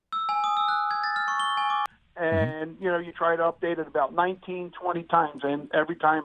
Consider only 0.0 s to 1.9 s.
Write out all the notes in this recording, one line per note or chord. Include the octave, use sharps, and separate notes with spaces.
E6
G#5
D#6
E6
F#6
G#6
A6
F6
C#6
G7
G#5
D6